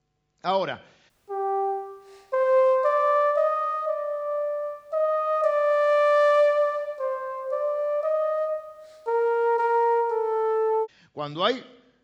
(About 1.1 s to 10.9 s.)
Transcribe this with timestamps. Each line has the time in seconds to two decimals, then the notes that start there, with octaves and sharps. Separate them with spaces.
1.30 G4
2.33 C5
2.85 D5
3.37 D#5
3.88 D5
4.92 D#5
5.44 D5
7.00 C5
7.52 D5
8.03 D#5
9.07 A#4
9.58 A#4
10.11 A4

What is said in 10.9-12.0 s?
cuando hay